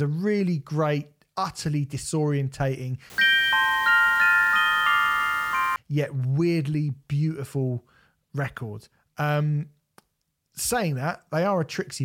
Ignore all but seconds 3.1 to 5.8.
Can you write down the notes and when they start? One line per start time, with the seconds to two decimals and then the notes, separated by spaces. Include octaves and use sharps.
3.18 G6 A#6 D7 G7
3.52 A5 C6 G6 A#6
3.86 F6 A#6 F7
4.20 F6 A6 D#7
4.53 D#6 A#6 D#7 G7
4.86 D6 F6 C7 F7
5.19 D6 F6 C7 F7
5.53 C6 G6 A#6 D7